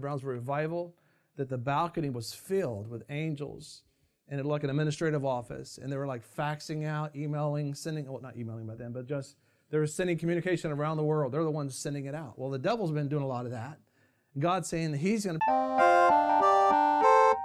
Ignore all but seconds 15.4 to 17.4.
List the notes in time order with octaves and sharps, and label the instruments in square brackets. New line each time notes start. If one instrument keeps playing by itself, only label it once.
[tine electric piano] A5
[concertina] C4 [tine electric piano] D#5 G5
[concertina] F4 C5 F5 [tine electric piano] D#5 G5
[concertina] D4 [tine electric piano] F5 A5
[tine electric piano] G5 A#5
[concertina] G4 D5
[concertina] D4 [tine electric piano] G5 A#5
[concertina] A4 C5 [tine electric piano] G5 A#5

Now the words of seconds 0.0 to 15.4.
Brownsville revival that the balcony was filled with angels and it looked like an administrative office, and they were like faxing out, emailing, sending, well, not emailing by then, but just they were sending communication around the world. They're the ones sending it out. Well, the devil's been doing a lot of that. God's saying that he's going to